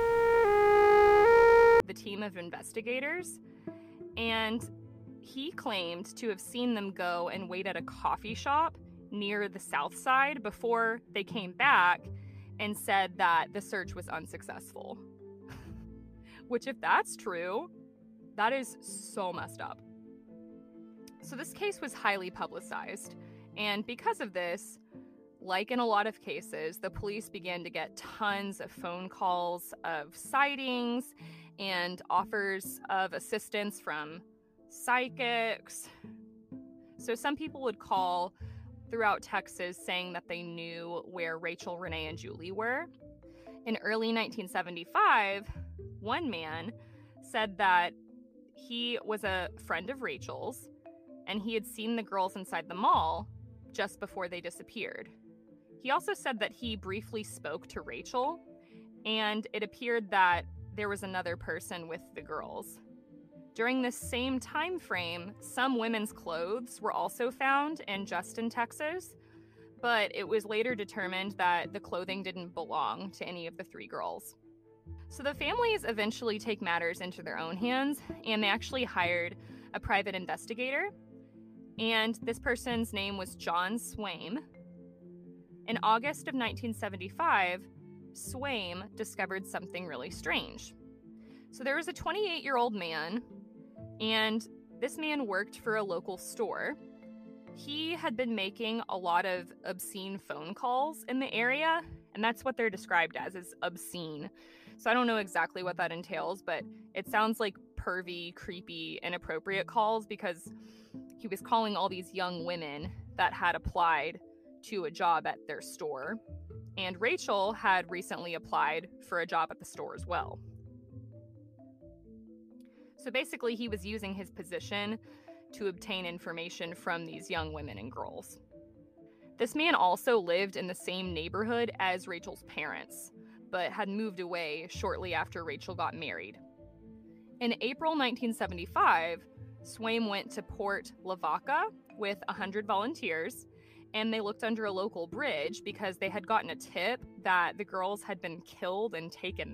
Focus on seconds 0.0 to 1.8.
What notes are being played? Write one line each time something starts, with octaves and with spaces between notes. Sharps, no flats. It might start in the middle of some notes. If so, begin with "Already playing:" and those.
Already playing: A#4
G#4
A#4